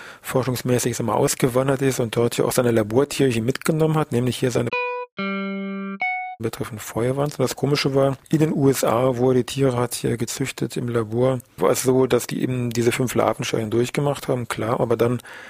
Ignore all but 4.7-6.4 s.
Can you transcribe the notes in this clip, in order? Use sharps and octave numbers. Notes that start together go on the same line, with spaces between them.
B4
G3
F#5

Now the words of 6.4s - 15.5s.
betreffenden Feuerwanzen. Und das Komische war, in den USA, wo er die Tiere hat hier gezüchtet im Labor, war es so, dass die eben diese fünf Larvenstadien durchgemacht haben, klar, aber dann